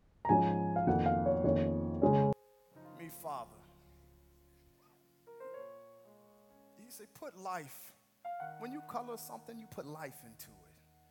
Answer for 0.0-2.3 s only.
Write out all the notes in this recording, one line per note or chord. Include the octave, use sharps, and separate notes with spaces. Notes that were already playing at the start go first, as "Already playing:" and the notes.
A#5
G#2 F3 G#3 C#4 G#5
F5
F2 D#3 A#3 F#5
F5
C#5
F2 D#3 A#3 C#4 C#5
C#3 G#3 C#4